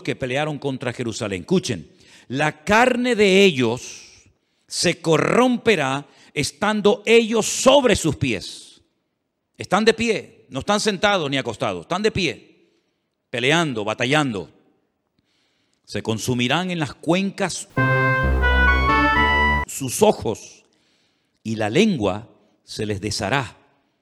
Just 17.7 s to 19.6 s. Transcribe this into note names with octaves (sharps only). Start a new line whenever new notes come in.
C3 C5
C2
B4
C#6
D4 A4
D2 B5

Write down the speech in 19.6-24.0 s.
sus ojos y la lengua se les deshará